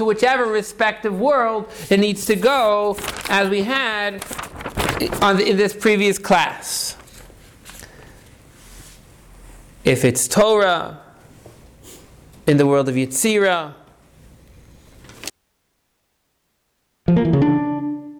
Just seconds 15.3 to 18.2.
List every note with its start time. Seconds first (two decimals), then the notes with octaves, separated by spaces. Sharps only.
17.08 F3
17.16 A#3
17.25 E3
17.33 C#3
17.42 D4